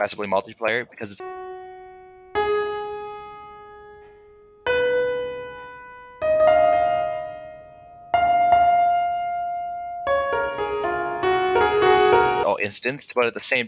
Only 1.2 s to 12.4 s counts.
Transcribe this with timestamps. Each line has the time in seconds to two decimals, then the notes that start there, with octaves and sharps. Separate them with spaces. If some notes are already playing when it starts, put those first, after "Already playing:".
Already playing: F#4
2.35 G#4
4.66 B4
6.22 D#5
6.40 D#5
6.47 F5
6.73 D#5
8.14 F5
8.52 F5
10.07 C#5
10.33 A#4
10.58 G#4
10.84 F4
11.23 F#4
11.55 A#4
11.61 G#4
11.82 F#4
11.86 G#4
12.12 A#4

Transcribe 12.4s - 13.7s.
all instanced, but at the same